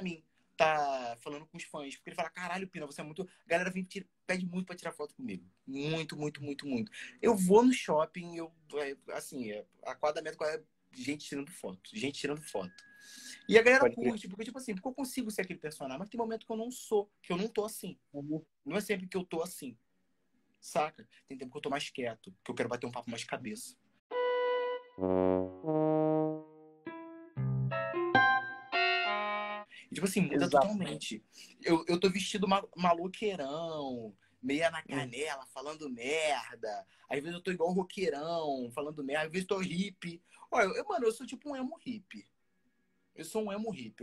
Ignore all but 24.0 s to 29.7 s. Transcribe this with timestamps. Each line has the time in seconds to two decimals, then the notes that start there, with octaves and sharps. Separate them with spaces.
24.12 B4
24.99 F#2
25.65 D#3
26.87 E4
27.37 C2
27.71 C#5 E5 A#5
27.94 F4 F#4
28.15 G5 C6
28.72 F#4 F5
29.07 G#3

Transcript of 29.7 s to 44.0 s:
E, tipo assim, muda totalmente. Eu, eu tô vestido maloqueirão, meia na hum. canela, falando merda. Às vezes eu tô igual um roqueirão, falando merda. Às vezes eu tô hippie. Olha, eu, mano, eu sou tipo um emo hippie. Eu sou um emo hippie.